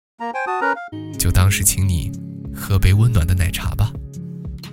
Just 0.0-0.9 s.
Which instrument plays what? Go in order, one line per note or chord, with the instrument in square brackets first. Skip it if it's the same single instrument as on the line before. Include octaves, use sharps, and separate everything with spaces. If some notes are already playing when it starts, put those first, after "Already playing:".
[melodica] A#3 A#5
C5 G5 G#5
F#4 A5 D#6
C#4 A#4 B4 A#5
F5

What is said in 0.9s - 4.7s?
就当是请你喝杯温暖的奶茶吧。